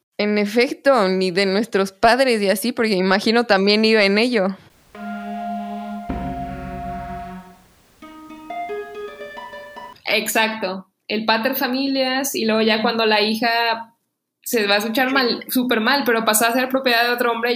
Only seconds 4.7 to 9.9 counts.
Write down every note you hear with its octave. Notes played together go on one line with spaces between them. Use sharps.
G#3 F5
F#1 C2 F#3 C4
D#4
D#4
F5
G#4
G#4
D5
D5
B5
D5
B5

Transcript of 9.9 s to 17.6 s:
Exacto, el pater familias y luego ya cuando la hija se va a escuchar mal, súper mal, pero pasó a ser propiedad de otro hombre